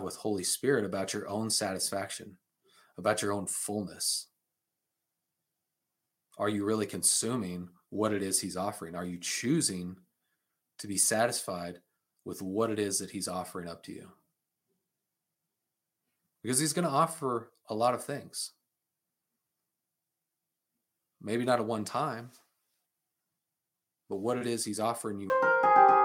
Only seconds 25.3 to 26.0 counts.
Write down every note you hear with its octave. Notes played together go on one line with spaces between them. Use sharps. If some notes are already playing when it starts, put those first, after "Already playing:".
Already playing: C5
A#4
G#4
G4
G#4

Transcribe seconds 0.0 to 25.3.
with Holy Spirit about your own satisfaction, about your own fullness. Are you really consuming what it is He's offering? Are you choosing to be satisfied with what it is that He's offering up to you? Because He's going to offer a lot of things. Maybe not at one time, but what it is He's offering you